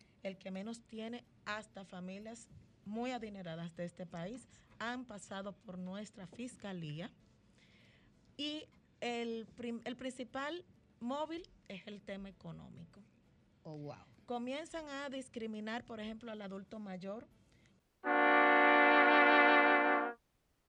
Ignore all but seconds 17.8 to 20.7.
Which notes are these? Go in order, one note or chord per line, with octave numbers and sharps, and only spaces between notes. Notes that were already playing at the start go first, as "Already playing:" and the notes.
A#3 C4 D4 F#4